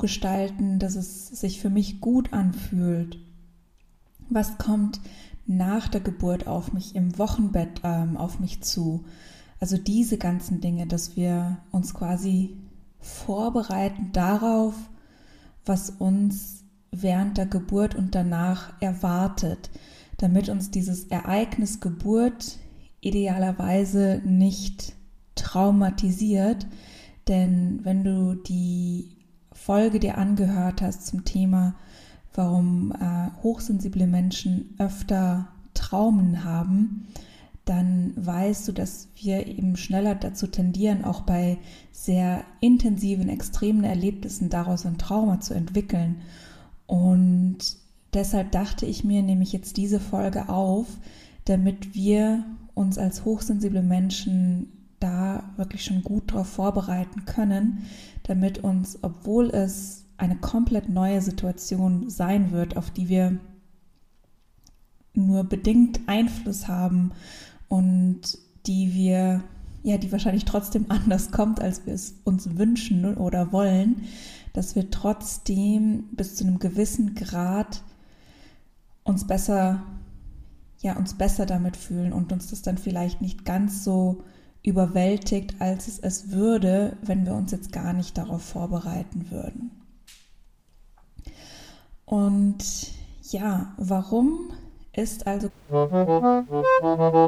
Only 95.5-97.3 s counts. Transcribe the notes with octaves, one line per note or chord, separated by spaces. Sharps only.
D3
F#3
E3
B3
D3
C5
E3
E3
E3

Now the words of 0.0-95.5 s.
gestalten, dass es sich für mich gut anfühlt? Was kommt nach der Geburt auf mich im Wochenbett ähm, auf mich zu? Also diese ganzen Dinge, dass wir uns quasi vorbereiten darauf, was uns während der Geburt und danach erwartet, damit uns dieses Ereignis Geburt idealerweise nicht traumatisiert, denn wenn du die Folge dir angehört hast zum Thema, warum äh, hochsensible Menschen öfter Traumen haben, dann weißt du, dass wir eben schneller dazu tendieren, auch bei sehr intensiven, extremen Erlebnissen daraus ein Trauma zu entwickeln. Und deshalb dachte ich mir, nehme ich jetzt diese Folge auf, damit wir uns als hochsensible Menschen da wirklich schon gut darauf vorbereiten können, damit uns, obwohl es eine komplett neue Situation sein wird, auf die wir nur bedingt Einfluss haben und die wir, ja, die wahrscheinlich trotzdem anders kommt, als wir es uns wünschen oder wollen, dass wir trotzdem bis zu einem gewissen Grad uns besser, ja, uns besser damit fühlen und uns das dann vielleicht nicht ganz so überwältigt, als es es würde, wenn wir uns jetzt gar nicht darauf vorbereiten würden. Und ja, warum ist also